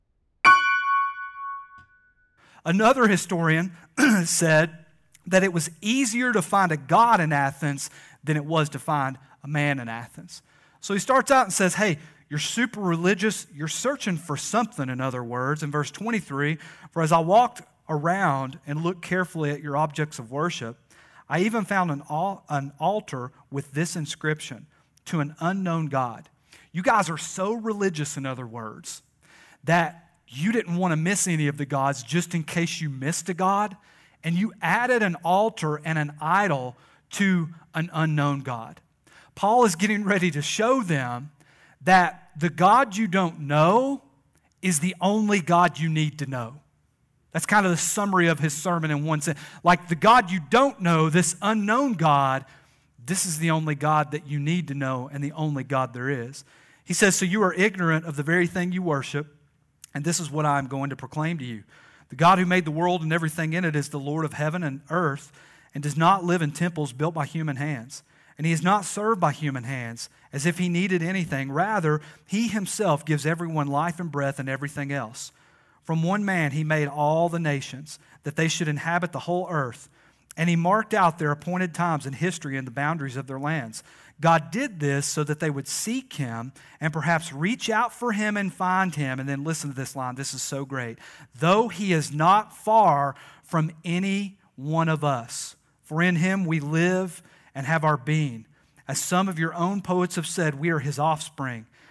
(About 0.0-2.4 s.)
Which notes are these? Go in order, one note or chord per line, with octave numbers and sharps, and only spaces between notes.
C#6 F#6 D7